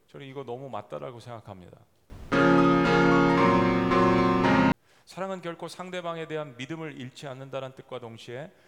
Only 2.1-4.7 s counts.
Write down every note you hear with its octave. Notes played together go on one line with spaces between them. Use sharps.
C#3 F3 A#3 C#4 D#6
D#6
C#3 F3 A#3 C#4 F6
C#6
A#5
A#2 F#3 C4 C6
A#2 F#3 C4 C6
C6
F2 C#3 G#3 C4 A#5